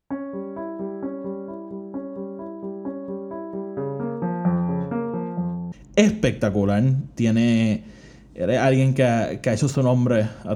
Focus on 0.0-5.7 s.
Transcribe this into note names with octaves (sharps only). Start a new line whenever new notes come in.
C#4
G3
E4
G3
C#4
G3
E4
G3
C#4
G3
E4
G3
C#4
G3
E4
G3
C#3
A#3
F3
F2
C#3
A#3
F3
F2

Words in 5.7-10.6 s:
espectacular. Tiene. Eres alguien que ha, hecho su nombre a